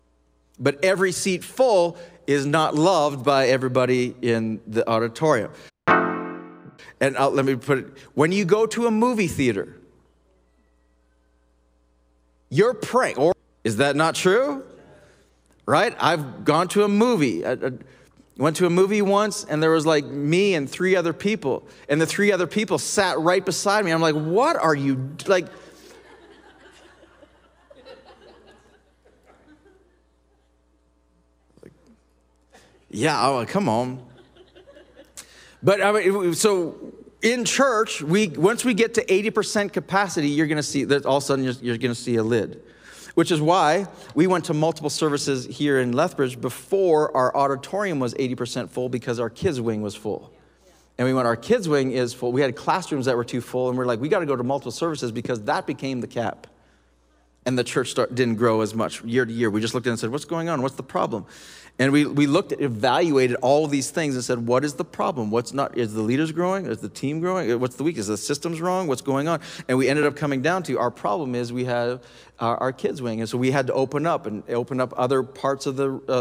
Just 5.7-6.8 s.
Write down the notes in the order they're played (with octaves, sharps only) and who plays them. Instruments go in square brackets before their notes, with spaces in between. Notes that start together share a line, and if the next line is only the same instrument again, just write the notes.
[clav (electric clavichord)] F3 A3 C4 D#4 F#4